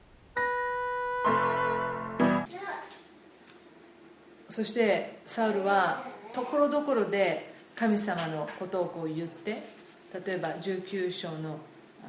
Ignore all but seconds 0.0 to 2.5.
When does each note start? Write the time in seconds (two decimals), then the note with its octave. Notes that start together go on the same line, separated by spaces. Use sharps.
0.37 B4 A#6
1.25 F1 A3 C6
2.19 B2 E3 G3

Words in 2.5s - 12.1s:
そしてサウルはところどころで神様のことをこう言って 例えば19章の